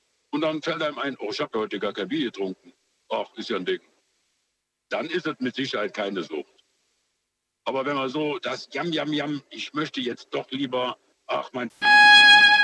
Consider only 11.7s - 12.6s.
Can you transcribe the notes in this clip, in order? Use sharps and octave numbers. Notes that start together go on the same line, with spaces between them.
G#5